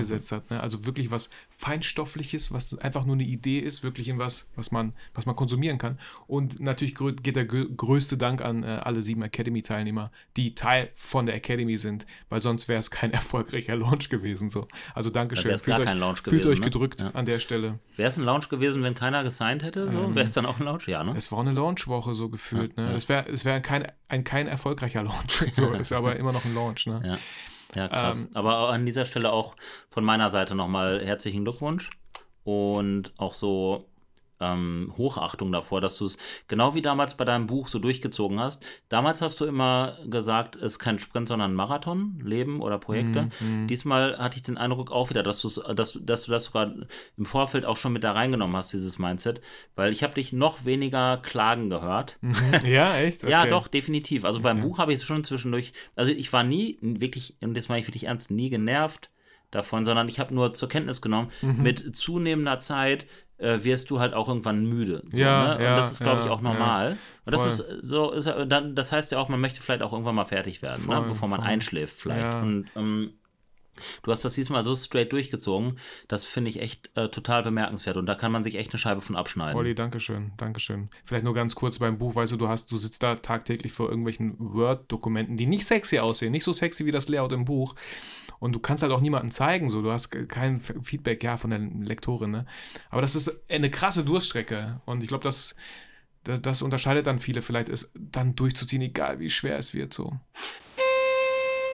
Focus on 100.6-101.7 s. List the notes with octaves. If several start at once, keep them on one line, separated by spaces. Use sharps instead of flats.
C5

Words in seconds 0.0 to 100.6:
gesetzt hat. Ne? Also wirklich was Feinstoffliches, was einfach nur eine Idee ist, wirklich in was, was man, was man konsumieren kann. Und natürlich geht der grö- größte Dank an äh, alle sieben Academy-Teilnehmer, die Teil von der Academy sind, weil sonst wäre es kein erfolgreicher Launch gewesen. So. Also Dankeschön. wär's gar Fühlt kein euch, Launch Fühlt gewesen, euch ne? gedrückt Ja. an der Stelle. Wäre es ein Launch gewesen, wenn keiner gesigned hätte? So? Wäre es dann auch ein Launch? Ja, ne? Es war eine Launchwoche so gefühlt. Ja, ne? ja. Es wäre es wär kein, ein kein erfolgreicher Launch. So, es wäre aber immer noch ein Launch. Ne? Ja. Ja, krass. Ähm, Aber an dieser Stelle auch von meiner Seite nochmal herzlichen Glückwunsch und auch so ähm, Hochachtung davor, dass du es genau wie damals bei deinem Buch so durchgezogen hast. Damals hast du immer gesagt, es ist kein Sprint, sondern ein Marathon, Leben oder Projekte. Mhm, Diesmal hatte ich den Eindruck auch wieder, dass, du's, dass, du- dass du das sogar im Vorfeld auch schon mit da reingenommen hast, dieses Mindset, weil ich habe dich noch weniger klagen gehört. ja, echt? Ja, Okay. doch, definitiv. Also beim Buch habe ich es schon zwischendurch, also ich war nie wirklich, und das meine ich wirklich ernst, nie genervt davon, sondern ich habe nur zur Kenntnis genommen, Mhm. mit zunehmender Zeit äh, wirst du halt auch irgendwann müde. So, Ja, ne? Und ja, das ist, glaube ich, ja, auch normal. Und das ist so, ist, ja- dann, das heißt ja auch, man möchte vielleicht auch irgendwann mal fertig werden, ne? Voll, bevor man voll. einschläft vielleicht. Ja. Und ähm, Du hast das diesmal so straight durchgezogen. Das finde ich echt äh, total bemerkenswert. Und da kann man sich echt eine Scheibe von abschneiden. Olli, Dankeschön, Dankeschön. Vielleicht nur ganz kurz beim Buch, weißt du, du hast, du sitzt da tagtäglich vor irgendwelchen Word-Dokumenten, die nicht sexy aussehen, nicht so sexy wie das Layout im Buch. Und du kannst halt auch niemandem zeigen, so, du hast kein Feedback, ja, von der Lektorin, ne? Aber das ist eine krasse Durststrecke. Und ich glaube, das, das, das unterscheidet dann viele, vielleicht ist dann durchzuziehen, egal wie schwer es wird, so.